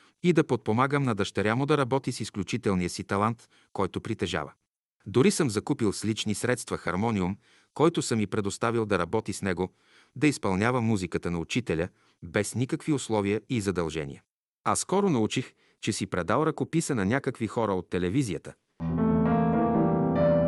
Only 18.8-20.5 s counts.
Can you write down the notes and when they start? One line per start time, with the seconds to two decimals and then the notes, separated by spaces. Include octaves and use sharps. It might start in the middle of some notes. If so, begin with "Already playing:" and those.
Already playing: E2
18.89 C3
18.98 A3
19.11 E2
19.25 A#3
19.32 E2
19.53 E3 A#3
19.74 E3 G3
19.95 C3
20.16 E2 D5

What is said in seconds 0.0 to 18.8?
и да подпомагам на дъщеря му да работи с изключителния си талант, който притежава. Дори съм закупил с лични средства хармониум, който съм и предоставил да работи с него, да изпълнява музиката на учителя, без никакви условия и задължения. А скоро научих, че си предал ръкописа на някакви хора от телевизията,